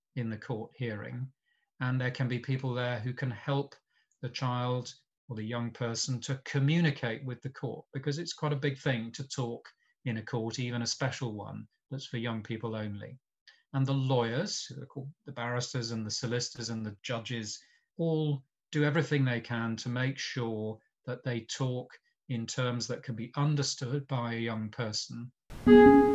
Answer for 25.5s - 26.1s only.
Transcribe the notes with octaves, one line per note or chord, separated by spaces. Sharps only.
B3 G#4
C#4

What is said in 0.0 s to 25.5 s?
in the court hearing. And there can be people there who can help the child or the young person to communicate with the court because it's quite a big thing to talk in a court, even a special one that's for young people only. And the lawyers, the barristers and the solicitors and the judges, all do everything they can to make sure that they talk in terms that can be understood by a young person